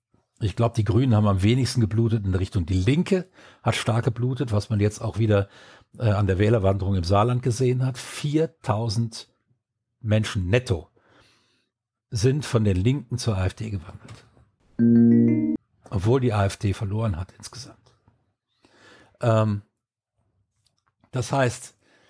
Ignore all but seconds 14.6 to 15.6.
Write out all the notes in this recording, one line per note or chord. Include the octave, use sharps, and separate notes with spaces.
A#2 A#3
A#3
D4
D#4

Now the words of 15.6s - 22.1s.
Obwohl die AfD verloren hat insgesamt. Ähm, das heißt,